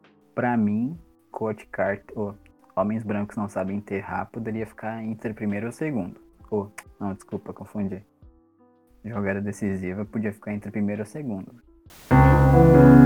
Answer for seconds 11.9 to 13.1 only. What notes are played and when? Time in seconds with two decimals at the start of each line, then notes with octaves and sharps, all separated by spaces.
12.11 C#2 C4
12.32 C#2
12.53 E3 B3
12.74 C#3